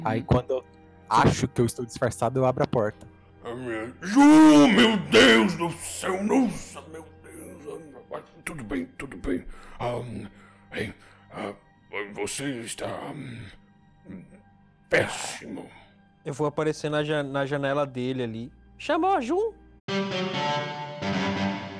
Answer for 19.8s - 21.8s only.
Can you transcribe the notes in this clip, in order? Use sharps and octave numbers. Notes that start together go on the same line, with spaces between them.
G3
F#3
D3
G2
F#2
G2
G2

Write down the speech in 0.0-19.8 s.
Aí quando eu acho que eu estou disfarçado, eu abro a porta. Ah, Ju, meu Deus do céu, nossa, meu Deus. Ah, Tudo bem, tudo bem. Ah, bem, ah, você está hum, péssimo. Eu vou aparecer na, ja- na janela dele ali. Chamou a Jun?